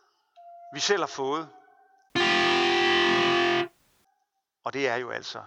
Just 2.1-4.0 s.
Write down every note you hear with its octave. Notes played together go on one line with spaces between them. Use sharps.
F4 G4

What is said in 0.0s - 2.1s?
vi selv har fået.